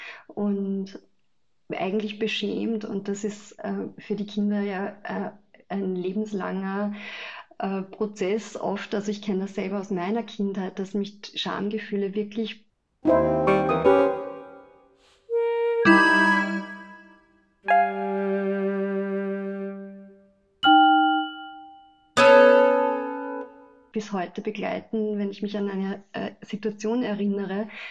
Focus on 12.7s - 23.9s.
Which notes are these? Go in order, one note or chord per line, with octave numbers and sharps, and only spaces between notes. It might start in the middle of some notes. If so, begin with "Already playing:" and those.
D#2 C4 D#4 E4 C5
G3 C#6
E3 A#4 D#6
C#4 G4 B4
C5
A#4
G3 D#4 E4 B5 G#6
G3 F5 G#5
D#4 G5 F6 F#7
B3 C#4 A4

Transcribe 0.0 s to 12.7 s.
und eigentlich beschämt. Und das ist äh, für die Kinder ja äh, ein lebenslanger äh, Prozess oft, also ich kenne das selber aus meiner Kindheit, dass mich Schamgefühle wirklich